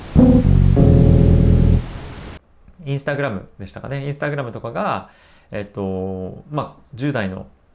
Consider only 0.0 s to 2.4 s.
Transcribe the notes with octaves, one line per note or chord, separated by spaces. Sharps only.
D1 A1 B3 C4
F#1
E1 F2 C#3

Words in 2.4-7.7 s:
インスタグラムでしたかね、インスタグラムとかが、えっと、まあ、10代の